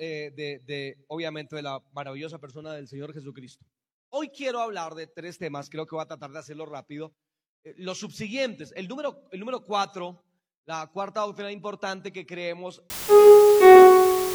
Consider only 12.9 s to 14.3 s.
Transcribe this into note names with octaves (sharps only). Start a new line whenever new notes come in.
G#4
F#4